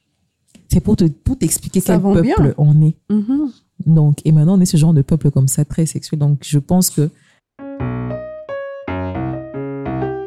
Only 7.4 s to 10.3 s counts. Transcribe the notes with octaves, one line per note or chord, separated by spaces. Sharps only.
C#4
B1
D#5
C#5
F#2
C2
D#5
C#3
C2
G4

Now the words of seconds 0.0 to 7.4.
C'est pour te, pour t'expliquer quel peuple bien. on est. Mhm. Donc, et maintenant, on est ce genre de peuple comme ça, très sexuel. Donc, je pense que